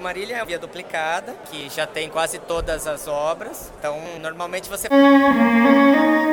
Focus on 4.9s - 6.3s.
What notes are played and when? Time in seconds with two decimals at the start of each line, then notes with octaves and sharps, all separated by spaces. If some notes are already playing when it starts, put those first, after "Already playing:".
Already playing: C#4
5.35 A#3
5.64 C#4
5.94 D#4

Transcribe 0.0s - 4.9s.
Marília é uma via duplicada, que já tem quase todas as obras. Então, normalmente você